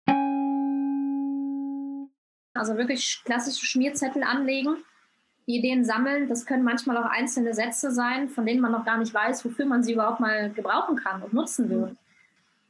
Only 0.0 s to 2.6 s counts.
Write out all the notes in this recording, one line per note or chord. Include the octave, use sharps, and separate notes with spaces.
C#4 G5 G#5